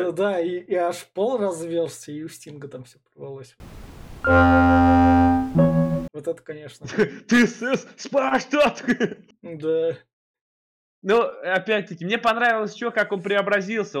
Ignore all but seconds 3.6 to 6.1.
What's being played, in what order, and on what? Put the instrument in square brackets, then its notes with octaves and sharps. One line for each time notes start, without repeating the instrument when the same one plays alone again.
[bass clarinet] F2 [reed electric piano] C5 F6
[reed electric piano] E3 B3 C#5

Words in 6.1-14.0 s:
Вот это, конечно. Ты СС Спартак! Да. Ну, опять-таки, мне понравилось еще, как он преобразился.